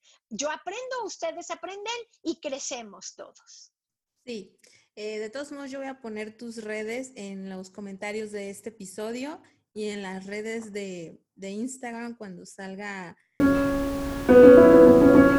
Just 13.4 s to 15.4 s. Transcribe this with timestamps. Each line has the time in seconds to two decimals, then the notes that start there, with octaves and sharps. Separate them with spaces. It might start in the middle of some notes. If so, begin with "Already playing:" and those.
Already playing: C#4
14.29 B3
14.43 C#4
14.57 E4
14.72 B3
14.87 B3
15.01 C#4
15.15 C#4